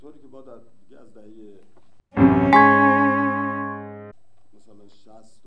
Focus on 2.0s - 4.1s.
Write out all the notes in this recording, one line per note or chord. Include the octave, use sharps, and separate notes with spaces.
A1 F#2 C3 C#4
G#2 G#5 C6 C#6 G#6 B6